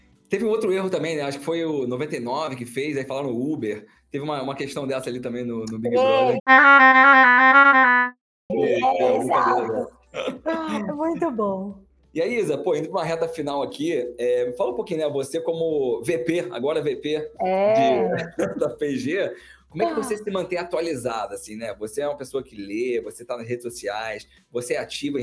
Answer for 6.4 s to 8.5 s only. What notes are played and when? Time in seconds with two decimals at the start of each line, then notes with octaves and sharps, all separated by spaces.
6.48 C4
6.58 D4
6.64 C#4
6.79 C4
6.93 C4
7.04 C#4
7.13 C4
7.23 B3
7.38 C4
7.53 C#4
7.64 C#4
7.73 C4
7.84 B3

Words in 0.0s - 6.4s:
Teve um outro erro também, né? Acho que foi o 99 que fez, aí falaram Uber. Teve uma, uma questão dessa ali também no, no Big Brother.